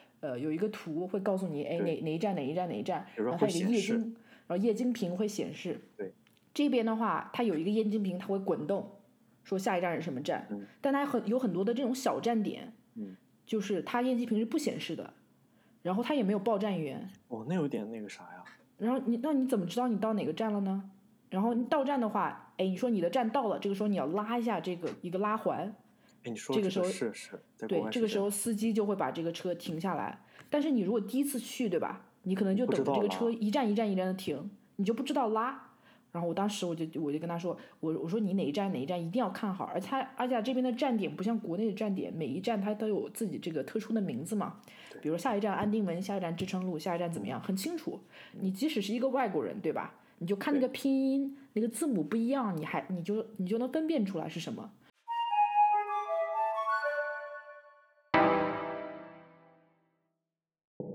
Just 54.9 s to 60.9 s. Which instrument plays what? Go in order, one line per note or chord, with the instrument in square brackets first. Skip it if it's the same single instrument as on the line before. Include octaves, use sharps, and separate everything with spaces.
[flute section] A#5
G#5
G#5
G#4
D6
E5
A5
C#6
F#6
D5
[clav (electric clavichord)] E3 G3 C4 D#4 E4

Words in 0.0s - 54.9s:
呃有一个图会告诉你，哎哪哪一站哪一站哪一站，然后它有个液晶，然后液晶屏会显示。对。这边的话，它有一个液晶屏，它会滚动，说下一站是什么站，嗯但它很有很多的这种小站点，嗯就是它液晶屏是不显示的，然后它也没有报站员，哦，那有点那个啥呀。然后你那你怎么知道你到哪个站了呢？然后你到站的话，哎，你说你的站到了，这个时候你要拉一下这个一个拉环，哎，你说这个时候是是，对，这个时候司机就会把这个车停下来。但是你如果第一次去，对吧？你可能就等着这个车一站一站一站的停，你就不知道拉。然后我当时我就我就跟他说，我我说你哪一站哪一站一定要看好，而且而且这边的站点不像国内的站点，每一站它都有自己这个特殊的名字嘛。比如下一站安定门，下一站支撑路，下一站怎么样，很清楚。你即使是一个外国人，对吧？你就看那个拼音那个字母不一样，你还你就你就能分辨出来是什么。